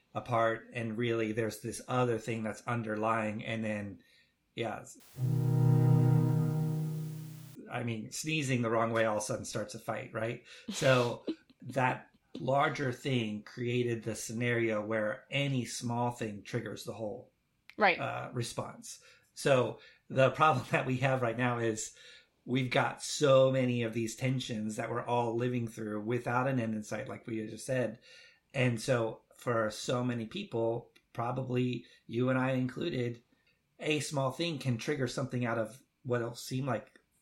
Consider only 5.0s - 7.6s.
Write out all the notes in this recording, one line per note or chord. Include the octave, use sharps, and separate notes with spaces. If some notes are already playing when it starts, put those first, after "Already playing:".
B2 D#3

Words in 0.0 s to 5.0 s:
apart and really there's this other thing that's underlying and then yeah